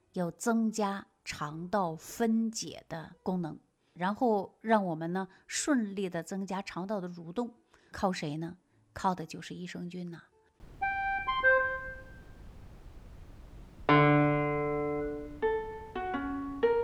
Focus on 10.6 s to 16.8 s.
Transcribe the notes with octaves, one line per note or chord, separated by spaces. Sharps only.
G5
C6
C5
D3
A4
F#4
C#4
A#4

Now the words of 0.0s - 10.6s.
要增加肠道分解的功能，然后让我们呢顺利的增加肠道的蠕动，靠谁呢？靠的就是益生菌呐。